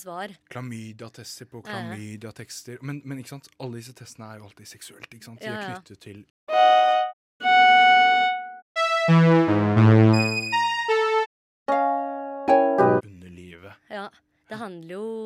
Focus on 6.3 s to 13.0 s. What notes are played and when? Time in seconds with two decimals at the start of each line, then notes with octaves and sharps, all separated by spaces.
6.50 D#5 F#5
7.43 F#5
8.76 E5
9.08 E3
9.47 G#2
9.76 A2
10.13 D#7
10.52 A#5
10.88 A4
11.68 C#4 D#5 F5
12.48 C#4 E4 A#4 C#5 G5 G#5
12.78 G#2 B2 F#3 G4 B4 D#5